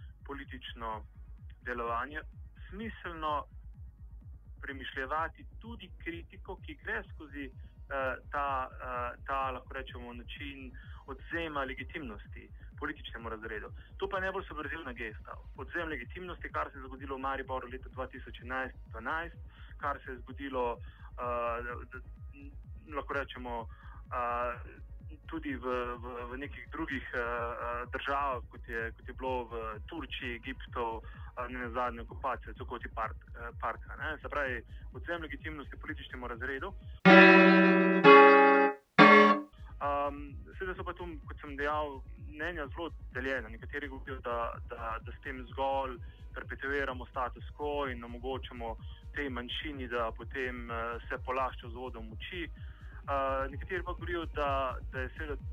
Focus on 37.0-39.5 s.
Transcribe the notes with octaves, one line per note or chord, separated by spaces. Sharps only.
F#3 G3 E4
G3 C#4 G#4
G#3 D4 C#5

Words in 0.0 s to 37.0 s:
politično delovanje, smiselno premišljati tudi kritiko, ki gre skozi uh, ta, uh, ta, lahko rečemo, način odzema legitimnosti političnemu razredu. To pa je najbolj subverzivna gesta. Odzem legitimnosti, kar se je zgodilo v Mariboru leta 2011-2012, kar se je zgodilo, uh, lahko rečemo, tudi v, v, v nekih drugih uh, državah, kot je, kot je bilo v Turčiji, Egiptu, uh, ne zadnje okupacije, tako kot je park, uh, parka. Ne? Se pravi, odzem legitimnosti političnemu razredu.